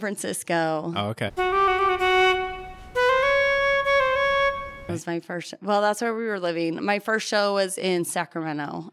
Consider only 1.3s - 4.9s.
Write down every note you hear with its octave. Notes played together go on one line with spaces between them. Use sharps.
F#4
G4
F#4
G4
F#4
F#4
B4
C5
C#5
C#5
C5
C#5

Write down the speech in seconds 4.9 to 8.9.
was my first. Well, that's where we were living. My first show was in Sacramento.